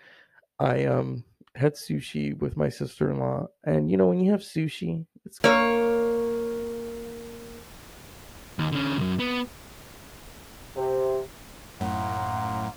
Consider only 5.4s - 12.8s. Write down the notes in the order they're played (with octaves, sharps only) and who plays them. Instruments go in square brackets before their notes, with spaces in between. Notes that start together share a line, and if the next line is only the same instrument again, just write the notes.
[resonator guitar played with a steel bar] A#3 C#5
[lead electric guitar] D#2
D3 C#4
C2 F#2
B3
[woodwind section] C3
[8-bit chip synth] F#2 A2 [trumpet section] A#3 D#4 C6 [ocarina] F#5